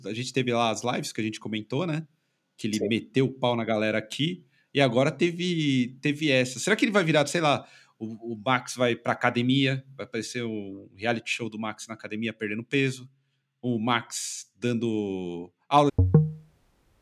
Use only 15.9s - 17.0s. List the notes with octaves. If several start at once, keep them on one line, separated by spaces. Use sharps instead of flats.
F#2
D#3